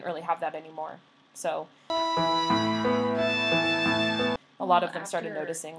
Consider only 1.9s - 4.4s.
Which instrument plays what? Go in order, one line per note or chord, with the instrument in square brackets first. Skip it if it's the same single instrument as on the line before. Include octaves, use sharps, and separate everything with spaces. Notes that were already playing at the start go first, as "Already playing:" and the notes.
Already playing: [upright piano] E4 [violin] B5
[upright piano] E3
A2
B3
[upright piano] E4 [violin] A5
[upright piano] E3
A2
B3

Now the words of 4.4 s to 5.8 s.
a lot Well, of them started noticing